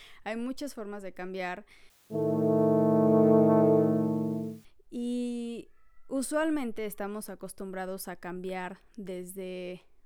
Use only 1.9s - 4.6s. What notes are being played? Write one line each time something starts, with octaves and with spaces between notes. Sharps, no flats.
A2 D#3 A3